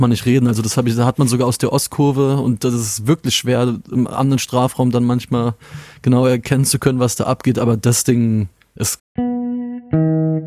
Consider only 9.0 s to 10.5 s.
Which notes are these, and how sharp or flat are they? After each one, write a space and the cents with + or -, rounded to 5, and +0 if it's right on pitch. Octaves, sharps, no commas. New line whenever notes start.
B3 -25
D#3 +35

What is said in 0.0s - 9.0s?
man nicht reden. Also das habe ich, da hat man sogar aus der Ostkurve und das ist wirklich schwer, im anderen Strafraum dann manchmal genau erkennen zu können, was da abgeht. Aber das Ding ist